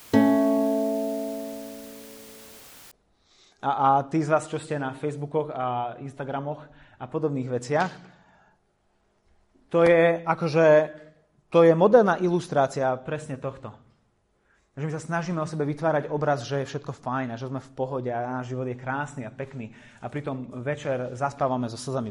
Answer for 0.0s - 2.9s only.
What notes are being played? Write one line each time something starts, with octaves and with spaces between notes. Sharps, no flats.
A3 C#4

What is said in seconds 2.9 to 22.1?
A, a tí z vás, čo ste na Facebookoch a Instagramoch a podobných veciach, to je akože, to je moderná ilustrácia presne tohto. Že my sa snažíme o sebe vytvárať obraz, že je všetko fajn a že sme v pohode a náš život je krásny a pekný a pritom večer zaspávame so slzami